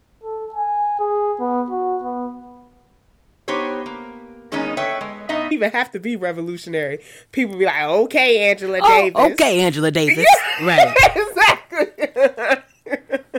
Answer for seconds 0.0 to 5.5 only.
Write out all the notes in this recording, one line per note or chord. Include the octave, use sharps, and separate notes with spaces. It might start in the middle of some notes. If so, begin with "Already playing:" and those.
A4
G#5
G#4
B3
F#4
B3
B3 D#4 G4 C5 C#5
A#3
D#3 G#3 A#3 B3 C#4 D#4
A4 B4 C#5 E5 G5
G#3
A2 B3 D#4 D#5 E5